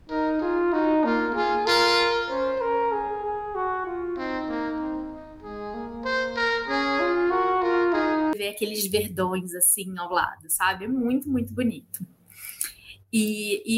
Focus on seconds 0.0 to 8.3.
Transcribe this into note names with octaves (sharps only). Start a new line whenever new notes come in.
D#4 A#4
F4 G#4
D#4 F#4
A#3 F4
F4 G#4
F4 A#4
C#4 C5
C#4 A#4
G#4
G#4
F#4
F4
C4 D#4
A#3
C4
D#4
G#3 G#4
A#3
C5
A#4
C#4 G#4
F4
F#4 A#4
F4 A#4
D#4 G#4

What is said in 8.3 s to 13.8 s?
vê aqueles verdões assim ao lado, sabe? É muito, muito bonito. E,